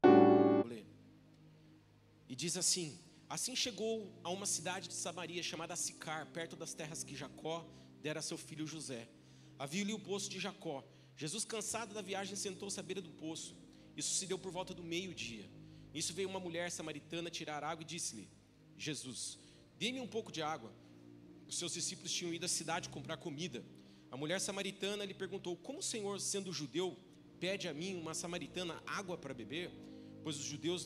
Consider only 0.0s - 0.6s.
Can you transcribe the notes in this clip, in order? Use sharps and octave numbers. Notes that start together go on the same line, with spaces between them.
A2 G3 C#4 D4 F#4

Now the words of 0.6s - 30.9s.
ler. E diz assim: Assim chegou a uma cidade de Samaria chamada Sicar, perto das terras que Jacó dera a seu filho José. Havia-lhe o poço de Jacó. Jesus, cansado da viagem, sentou-se à beira do poço. Isso se deu por volta do meio-dia. Nisso veio uma mulher samaritana tirar água e disse-lhe: Jesus, dê-me um pouco de água. Os seus discípulos tinham ido à cidade comprar comida. A mulher samaritana lhe perguntou: Como o Senhor, sendo judeu, pede a mim, uma samaritana, água para beber? Pois os judeus